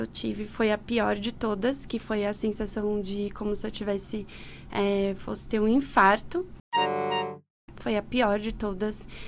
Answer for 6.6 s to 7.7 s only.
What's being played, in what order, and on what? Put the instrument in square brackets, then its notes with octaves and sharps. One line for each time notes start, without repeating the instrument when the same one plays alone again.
[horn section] G2 D3 F#3 A#5
A#5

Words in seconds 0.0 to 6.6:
eu tive foi a pior de todas, que foi a sensação de como se eu tivesse é, fosse ter um infarto